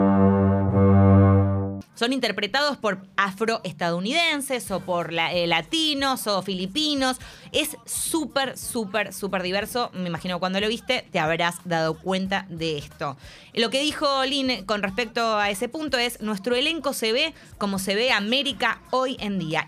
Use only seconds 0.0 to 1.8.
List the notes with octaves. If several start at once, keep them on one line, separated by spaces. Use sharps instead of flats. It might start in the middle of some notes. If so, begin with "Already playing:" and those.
Already playing: G2
G2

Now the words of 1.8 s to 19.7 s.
Son interpretados por afroestadounidenses o por eh, latinos o filipinos. Es súper, súper, súper diverso. Me imagino cuando lo viste te habrás dado cuenta de esto. Lo que dijo Lynn con respecto a ese punto es, nuestro elenco se ve como se ve América hoy en día.